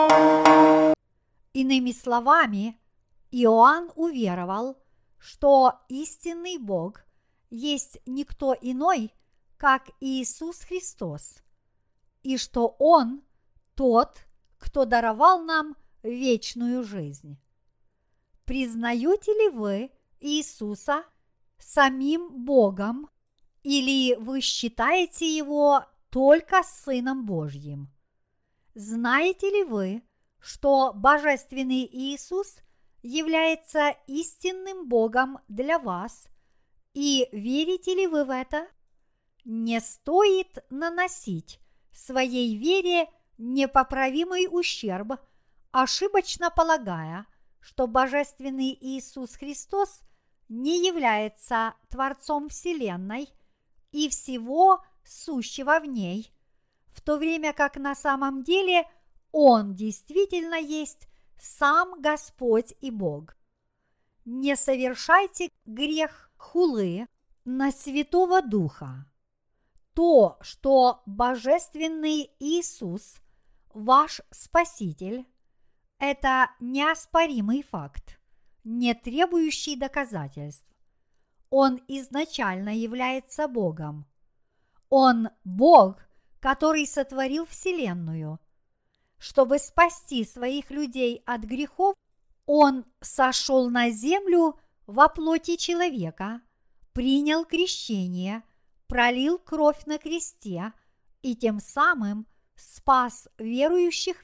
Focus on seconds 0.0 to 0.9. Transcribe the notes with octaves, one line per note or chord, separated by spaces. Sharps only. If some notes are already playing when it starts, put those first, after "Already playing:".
Already playing: D#4
D#3
D#3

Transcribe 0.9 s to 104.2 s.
Иными словами, Иоанн уверовал, что истинный Бог есть никто иной, как Иисус Христос, и что Он тот, кто даровал нам вечную жизнь. Признаете ли вы Иисуса самим Богом или вы считаете Его только Сыном Божьим? Знаете ли вы, что Божественный Иисус является истинным Богом для вас, и верите ли вы в это? Не стоит наносить своей вере непоправимый ущерб, ошибочно полагая, что Божественный Иисус Христос не является Творцом Вселенной и всего сущего в ней, в то время как на самом деле Он действительно есть сам Господь и Бог. Не совершайте грех хулы на Святого Духа. То, что Божественный Иисус ваш Спаситель– это неоспоримый факт, не требующий доказательств. Он изначально является Богом. Он Бог, который сотворил Вселенную. Чтобы спасти своих людей от грехов, Он сошел на землю во плоти человека, принял крещение, пролил кровь на кресте и тем самым– спас верующих